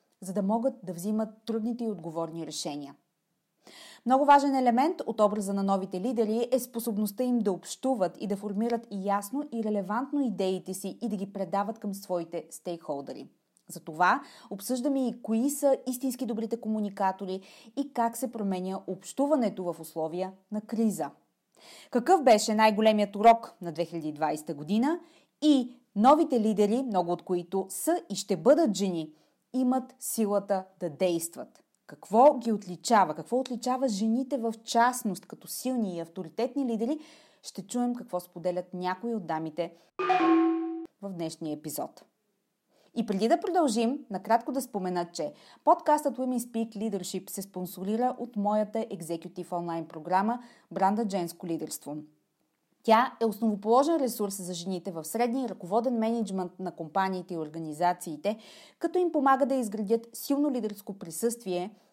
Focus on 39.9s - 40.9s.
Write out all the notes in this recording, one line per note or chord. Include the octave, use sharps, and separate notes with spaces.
F#4
F#5
E4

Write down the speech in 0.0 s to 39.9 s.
за да могат да взимат трудните и отговорни решения. Много важен елемент от образа на новите лидери е способността им да общуват и да формират ясно и релевантно идеите си и да ги предават към своите стейкхолдери– затова обсъждаме и кои са истински добрите комуникатори и как се променя общуването в условия на криза. Какъв беше най-големият урок на 2020 година и новите лидери, много от които са и ще бъдат жени, имат силата да действат. Какво ги отличава? Какво отличава жените в частност като силни и авторитетни лидери? Ще чуем какво споделят някои от дамите